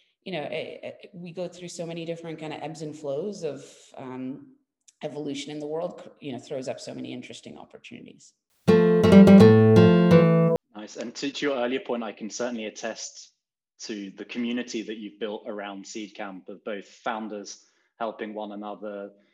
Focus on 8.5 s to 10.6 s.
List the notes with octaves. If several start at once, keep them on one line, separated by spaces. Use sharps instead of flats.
F3 A3
F3 A3
G3
G3
A2 A3
F3
E3